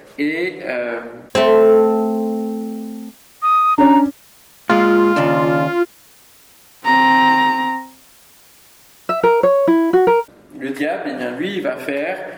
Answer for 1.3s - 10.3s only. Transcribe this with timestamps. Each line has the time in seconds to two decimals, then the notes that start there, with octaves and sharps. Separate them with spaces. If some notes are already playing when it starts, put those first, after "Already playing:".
1.35 A3 C4
3.42 D#6
3.78 C#4 D4 A#5
4.70 A#2 G#3 F4
5.16 D#2 C#3 D4
6.85 C4 A#5
9.09 E5
9.23 A#4
9.43 C#5
9.67 E4
9.93 F#4
10.07 A#4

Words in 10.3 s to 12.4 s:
le diable, eh bien, lui, il va faire